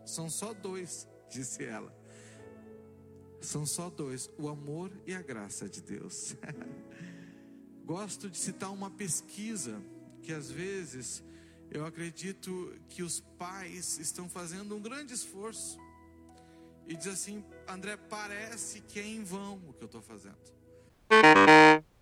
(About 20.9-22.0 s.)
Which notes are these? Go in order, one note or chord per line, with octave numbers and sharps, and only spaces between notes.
A3
D#3
G2
D#3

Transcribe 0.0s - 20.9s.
São só dois, disse ela. São só dois: o amor e a graça de Deus. Gosto de citar uma pesquisa que às vezes eu acredito que os pais estão fazendo um grande esforço e diz assim: André, parece que é em vão o que eu estou fazendo.